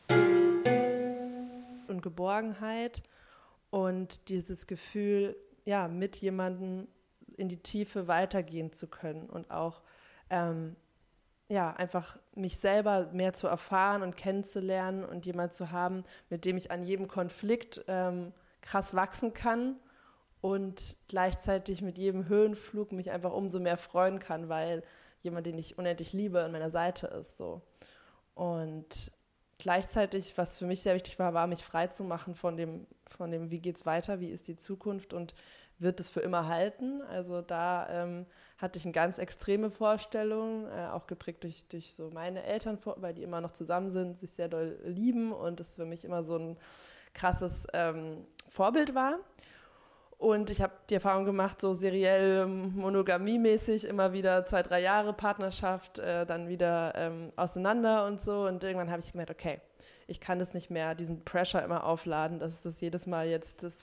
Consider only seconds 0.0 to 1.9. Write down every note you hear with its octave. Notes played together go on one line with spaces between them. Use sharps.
G3 F4 G#4
B3